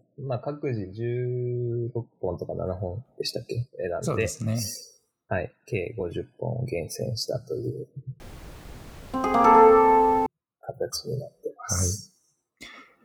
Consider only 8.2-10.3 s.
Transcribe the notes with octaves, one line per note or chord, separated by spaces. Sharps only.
C4
G#4
A#3
A4
A4